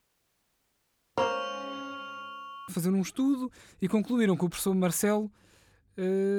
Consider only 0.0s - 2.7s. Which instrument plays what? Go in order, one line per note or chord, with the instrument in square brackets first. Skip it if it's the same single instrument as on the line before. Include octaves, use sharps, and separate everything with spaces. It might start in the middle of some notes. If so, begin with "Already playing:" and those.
[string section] G#2 C#4 [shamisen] A#3 [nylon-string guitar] C5 [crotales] C#6 F6 F7